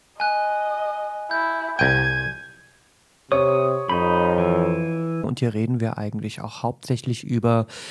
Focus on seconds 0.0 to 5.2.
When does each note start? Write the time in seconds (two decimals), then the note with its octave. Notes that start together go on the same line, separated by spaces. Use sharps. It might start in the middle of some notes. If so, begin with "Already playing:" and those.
0.20 D#5 G#5 F#6
1.31 E4 G6
1.79 C2 G5 G6 G#6 D#7
3.32 C3 C#5 D#6
3.89 F2 D#4 B5
4.38 E3